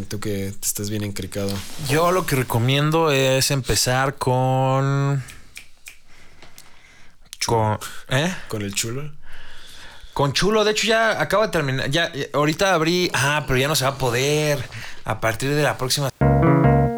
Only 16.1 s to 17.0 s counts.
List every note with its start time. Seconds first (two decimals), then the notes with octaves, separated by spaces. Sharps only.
16.21 C#2 A#3
16.42 C#3 E3
16.64 C#2 A#3